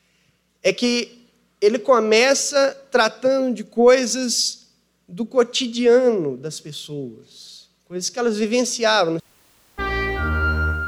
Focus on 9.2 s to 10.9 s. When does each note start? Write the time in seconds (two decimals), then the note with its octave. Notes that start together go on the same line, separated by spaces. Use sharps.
9.79 A#1 G4
10.18 D#2 F6